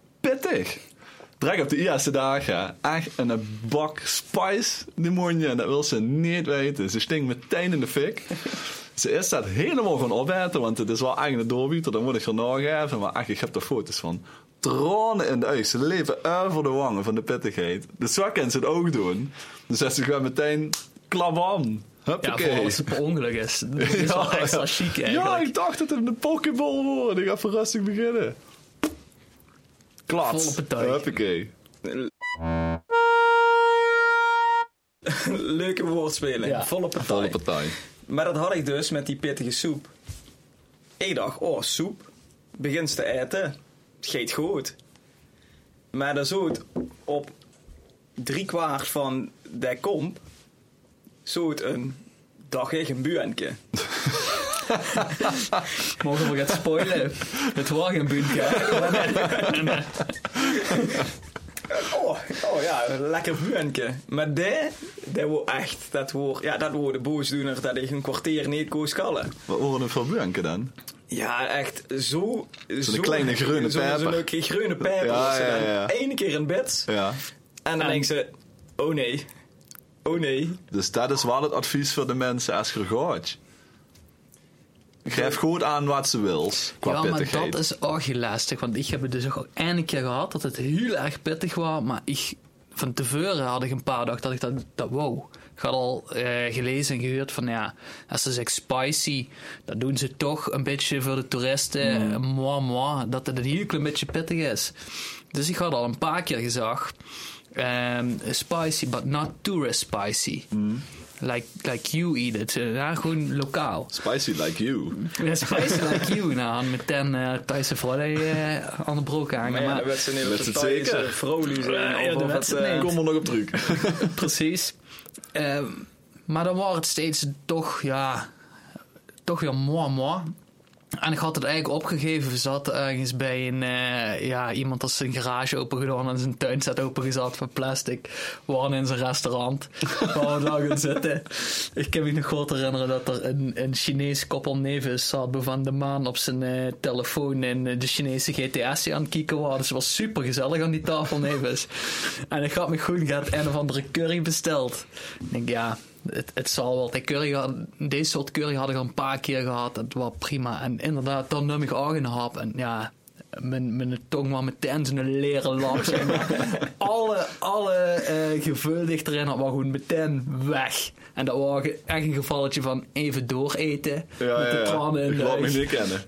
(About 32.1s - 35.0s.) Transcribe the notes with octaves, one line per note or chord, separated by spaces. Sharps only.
B5
E2
A#4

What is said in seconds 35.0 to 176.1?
leuke woordspeling. Ja. Volle partij. Volle partij. Maar dat had ik dus met die pittige soep. Ik dacht, oh, soep. Begint ze te eten. Het gaat goed. Maar dan zo het op drie kwart van de komp. Zo het een dag een buenke. Mogen we gaan spoilen? Het was geen. Oh, oh ja, een lekker buenke. Maar die, dat wordt echt, dat wordt, ja, dat wordt de boosdoener dat ik een kwartier niet kon skallen. Wat worden het voor buanken dan? Ja, echt zo... Zo'n kleine groene peper. Zo'n groene peper. Ja, dat ja, ja. één keer in bed. Ja. En dan En- denken ze... Oh nee. Oh nee. Dus dat is wel het advies voor de mensen als je er gaat. Geef goed aan wat ze wil. Qua Ja, maar dat is ook lastig. Want ik heb het dus ook één keer gehad dat het heel erg pittig was. Maar ik, van tevoren had ik een paar dagen dat ik dat, dat wow. Ik had al eh, gelezen en gehoord van ja, als ze zegt spicy, dat doen ze toch een beetje voor de toeristen. Mm. Moi, moi, dat het een heel klein beetje pittig is. Dus ik had al een paar keer gezegd. ehm, spicy, but not tourist spicy. Like, like you eat it. Eh, ja, gewoon lokaal. Spicy like you. Ja, spicy like you. Nou, had meteen uh, Thaise volley uh, aan de broek hangen. Maar ja, maar- met het de zeker? vrolijk zijn. Ja, dat werd het, ze eh, niet. Kom er nog op terug. Precies. Ehm, maar dan was het steeds toch, ja, toch weer moi moi. En ik had het eigenlijk opgegeven. We zaten ergens bij een, eh, ja, iemand had zijn garage open gedaan en zijn tuin staat opengezet van plastic. We waren in zijn restaurant waar we lagen zitten. Ik kan me nog goed herinneren dat er een, een Chinees koppel neven zat van de maan op zijn eh, telefoon en de Chinese GTS aan het kijken was. Dus het was super gezellig aan die tafel nevens. En ik had me goed gehad een of andere curry besteld. Ik denk, ja, het, het zal wel. Die curry, deze soort curry had ik al een paar keer gehad. Het was prima. En inderdaad, dan nam ik ook een hap. En ja, mijn, mijn tong was meteen zo'n leren lach. zeg maar. alle alle gevul die ik erin had, was gewoon meteen weg. En dat was echt een gevalletje van even dooreten. Ja, met de ja, ja. tranen in Ik de laat me niet kennen.